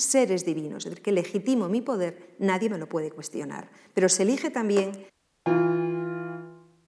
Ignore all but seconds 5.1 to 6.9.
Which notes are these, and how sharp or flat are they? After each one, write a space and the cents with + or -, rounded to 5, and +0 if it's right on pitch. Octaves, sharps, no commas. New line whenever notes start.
E3 -10 F4 +0 G#5 -40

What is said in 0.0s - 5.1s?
seres divinos, es decir, que legitimo mi poder, nadie me lo puede cuestionar. Pero se elige también